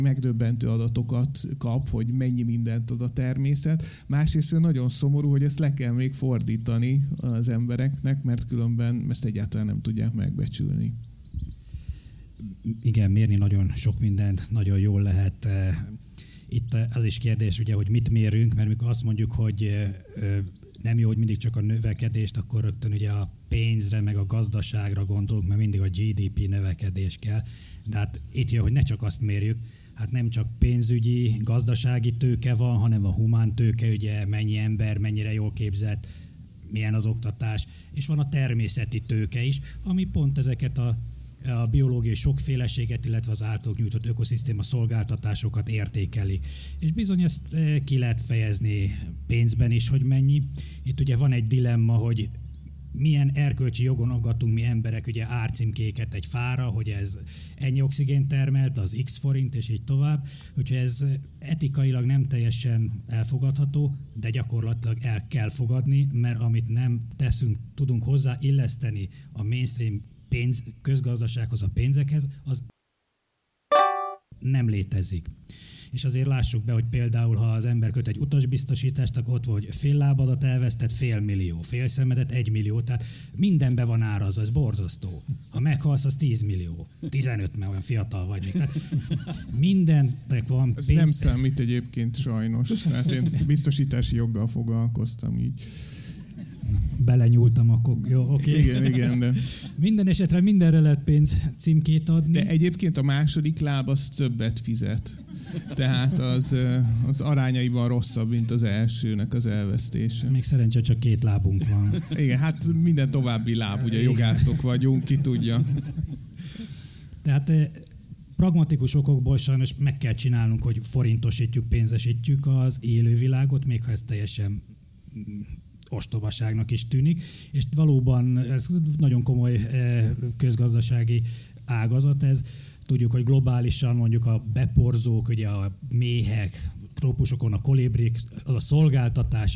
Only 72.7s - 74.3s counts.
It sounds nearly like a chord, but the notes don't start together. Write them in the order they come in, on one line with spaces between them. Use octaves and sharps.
D5 F#4 G4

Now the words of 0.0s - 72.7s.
megdöbbentő adatokat kap, hogy mennyi mindent ad a természet. Másrészt nagyon szomorú, hogy ezt le kell még fordítani az embereknek, mert különben ezt egyáltalán nem tudják megbecsülni igen, mérni nagyon sok mindent, nagyon jól lehet itt az is kérdés, ugye, hogy mit mérünk, mert mikor azt mondjuk, hogy nem jó, hogy mindig csak a növekedést, akkor rögtön ugye a pénzre, meg a gazdaságra gondolunk, mert mindig a GDP növekedés kell. De hát itt jön, hogy ne csak azt mérjük, hát nem csak pénzügyi, gazdasági tőke van, hanem a humán tőke, ugye mennyi ember, mennyire jól képzett, milyen az oktatás, és van a természeti tőke is, ami pont ezeket a a biológiai sokféleséget, illetve az általuk nyújtott ökoszisztéma szolgáltatásokat értékeli. És bizony ezt eh, ki lehet fejezni pénzben is, hogy mennyi. Itt ugye van egy dilemma, hogy milyen erkölcsi jogon aggatunk mi emberek ugye árcímkéket egy fára, hogy ez ennyi oxigént termelt, az x forint, és így tovább. Hogyha ez etikailag nem teljesen elfogadható, de gyakorlatilag el kell fogadni, mert amit nem teszünk, tudunk hozzá illeszteni a mainstream pénz, közgazdasághoz, a pénzekhez, az